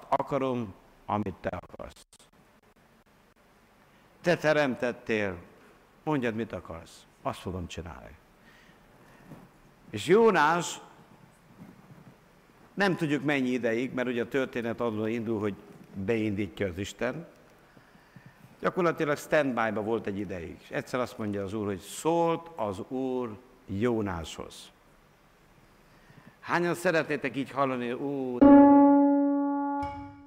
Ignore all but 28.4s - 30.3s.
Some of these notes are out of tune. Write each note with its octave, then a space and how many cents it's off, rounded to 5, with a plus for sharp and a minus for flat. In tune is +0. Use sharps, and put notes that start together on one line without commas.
C#4 +35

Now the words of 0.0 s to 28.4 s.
akarom, amit te akarsz. Te teremtettél, mondjad, mit akarsz. Azt fogom csinálni. És Jónás nem tudjuk mennyi ideig, mert ugye a történet azon indul, hogy beindítja az Isten. Gyakorlatilag standby-ba volt egy ideig. És egyszer azt mondja az Úr, hogy szólt az Úr Jónáshoz. Hányan szeretnétek így hallani, ó,